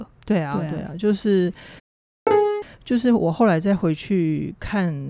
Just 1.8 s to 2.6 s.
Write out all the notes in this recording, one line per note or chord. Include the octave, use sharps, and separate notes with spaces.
A4
G#4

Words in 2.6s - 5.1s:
就是我后来再回去看